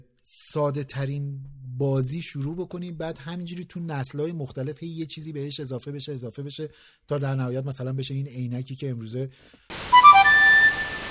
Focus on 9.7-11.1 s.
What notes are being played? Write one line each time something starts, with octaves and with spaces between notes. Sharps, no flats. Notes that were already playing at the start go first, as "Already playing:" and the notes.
B5
D6
G5
A6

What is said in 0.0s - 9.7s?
ساده ترین بازی شروع بکنی بعد همینجوری تو نسل های مختلف هی یه چیزی بهش اضافه بشه اضافه بشه تا در نهایت مثلا بشه این عینکی که امروزه